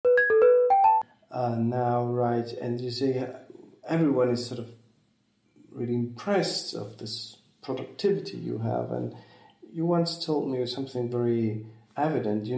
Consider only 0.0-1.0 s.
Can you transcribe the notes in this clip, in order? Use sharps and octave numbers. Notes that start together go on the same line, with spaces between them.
B4
G#6
A4
B4
G5
A5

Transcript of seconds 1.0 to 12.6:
uh, now, right? And you see, everyone is sort of really impressed of this productivity you have. And you once told me something very evident. You